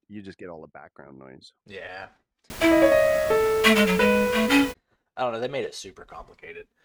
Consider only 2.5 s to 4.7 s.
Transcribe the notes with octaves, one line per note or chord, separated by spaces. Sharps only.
E4 E5
D#5
C#5
D#5
A4
A3
G#3
F#3
G#3 B4
A3
C#4